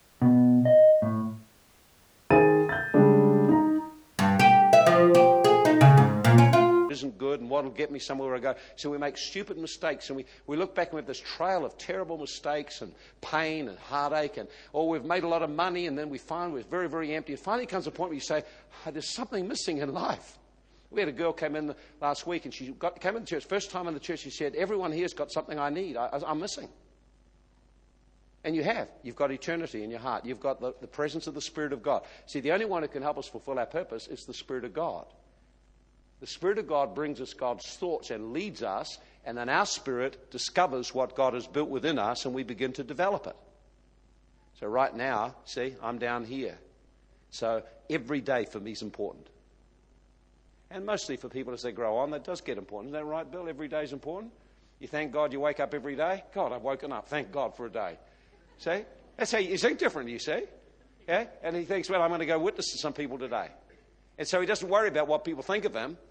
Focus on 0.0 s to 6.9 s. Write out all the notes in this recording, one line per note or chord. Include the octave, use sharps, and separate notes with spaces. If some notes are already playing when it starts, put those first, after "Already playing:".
B2
D#5
A2
D#3 G#4 C5 G#5 A6 D#7
G6 A6
C#3 G3 G#3 D4
D#4 A#5
G2
G4
E5
F3
G4
G#4
D#4
C#3
G#2
A#2
C#4
F4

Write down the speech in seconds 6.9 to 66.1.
isn't good and what will get me somewhere I go. So we make stupid mistakes and we, we look back and we have this trail of terrible mistakes and pain and heartache and, or we've made a lot of money and then we find we're very, very empty. And finally comes a point where you say, oh, there's something missing in life. We had a girl came in last week and she got, came in the church. First time in the church, she said, Everyone here's got something I need. I, am missing. And you have. You've got eternity in your heart. You've got the, the presence of the Spirit of God. See, the only one who can help us fulfill our purpose is the Spirit of God. The Spirit of God brings us God's thoughts and leads us, and then our spirit discovers what God has built within us, and we begin to develop it. So, right now, see, I'm down here. So, every day for me is important. And mostly for people as they grow on, that does get important. Isn't that right, Bill? Every day is important. You thank God you wake up every day. God, I've woken up. Thank God for a day. See? That's how you think different, you see? Yeah? And he thinks, well, I'm going to go witness to some people today. And so he doesn't worry about what people think of him.